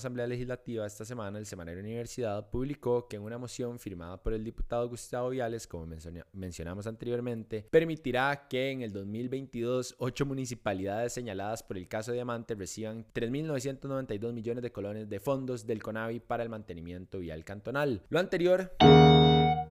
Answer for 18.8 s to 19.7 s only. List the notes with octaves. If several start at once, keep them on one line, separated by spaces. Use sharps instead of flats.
D#2 C#3 F#5